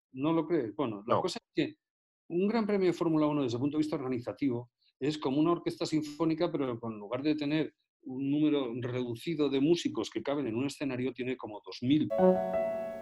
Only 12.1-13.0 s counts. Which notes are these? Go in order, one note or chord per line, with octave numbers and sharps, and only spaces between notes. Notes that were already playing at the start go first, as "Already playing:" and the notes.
Already playing: C#5 E5
F#3 F#5
E5
E5